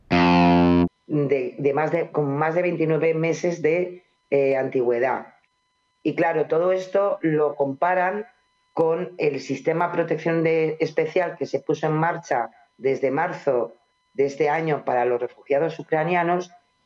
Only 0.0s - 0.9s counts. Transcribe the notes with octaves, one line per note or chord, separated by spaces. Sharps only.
F2